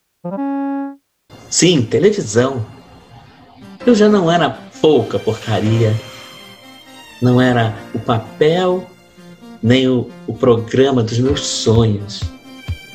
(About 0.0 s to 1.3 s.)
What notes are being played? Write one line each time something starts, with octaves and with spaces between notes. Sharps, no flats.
F3
G3
C#4